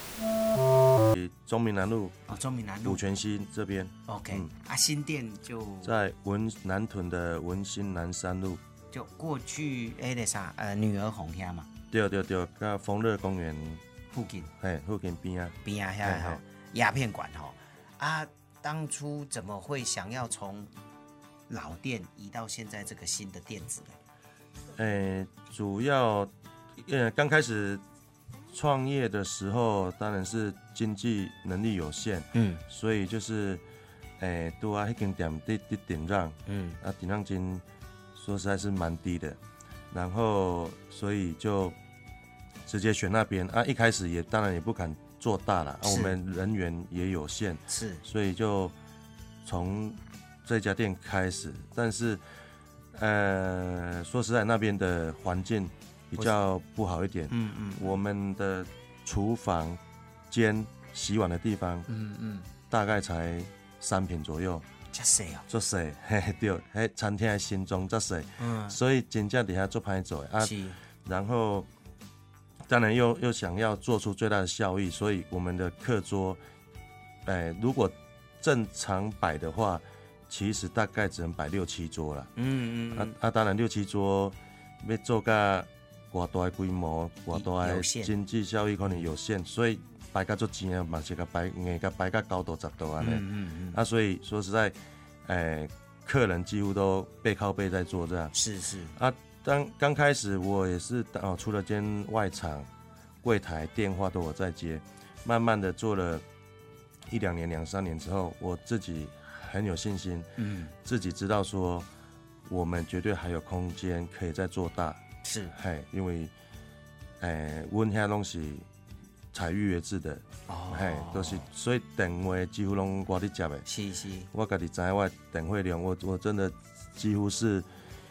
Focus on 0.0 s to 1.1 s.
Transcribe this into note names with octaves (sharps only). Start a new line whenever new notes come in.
A3
C3
A2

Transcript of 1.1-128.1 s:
中民南路。哦，中民南路。五泉西这边，OK，、嗯。啊，新店就在文南屯的文心南山路，就过去哎那啥，呃，女儿红遐嘛，对对对，跟丰乐公园，附近。哎，附近边啊，边啊哈鸦片馆哈啊，当初怎么会想要从老店移到现在这个新的店子呢？哎，主要呃刚开始创业的时候，当然是经济能力有限，嗯所以就是，诶、拄啊，迄间店的的顶让，嗯啊，顶让金说实在是蛮低的，然后所以就直接选那边啊。一开始也当然也不敢做大了，啊，我们人员也有限，是所以就从这家店开始。但是，呃，说实在，那边的环境比较不好一点，嗯嗯我们的厨房间洗碗的地方。嗯嗯，大概才三平左右，加谁哦？足细，嘿对，嘿餐厅的心中足细，嗯，所以真正底下做歹做的啊。是然后当然又又想要做出最大的效益，所以我们的课桌，哎、如果正常摆的话，其实大概只能摆六七桌了。嗯嗯啊啊，当然六七桌要做个偌大的规模，偌大的经济效益可能有限，所以摆甲足钱啊，嘛是个摆硬个摆甲高度十度安尼。嗯嗯，啊，所以说实在，诶、客人几乎都背靠背在做这样是是，啊。当刚开始我也是哦，出了间外场、柜台、电话都我在接，慢慢的做了一两年、两三年之后，我自己很有信心，嗯。自己知道说我们绝对还有空间可以再做大，是。嘿，因为诶，阮遐拢是采预约制的，哦。嘿，都是所以电话几乎拢我伫接的。是是，我家己知道我的等会量，我我真的几乎是